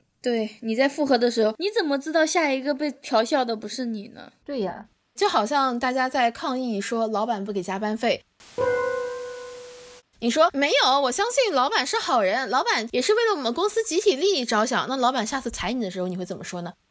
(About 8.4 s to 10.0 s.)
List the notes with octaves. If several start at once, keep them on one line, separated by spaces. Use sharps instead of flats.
B4 C5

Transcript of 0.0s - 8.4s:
对，你在复合的时候，你怎么知道下一个被调笑的不是你呢？对呀，就好像大家在抗议说老板不给加班费，